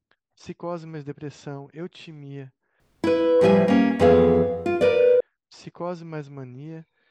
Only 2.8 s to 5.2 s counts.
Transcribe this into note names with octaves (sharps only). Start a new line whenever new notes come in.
E4 B4
A2 F3 G3 C#5 E5 G#5
A#3 C#4
F2 E3 B3 G#4 F5
F4
A#4 B4 D5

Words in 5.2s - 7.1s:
psicose mais mania